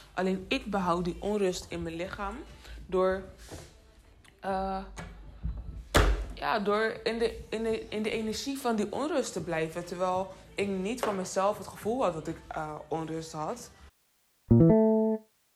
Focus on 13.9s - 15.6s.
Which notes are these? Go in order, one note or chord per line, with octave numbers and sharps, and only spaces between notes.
A#2
E3
A3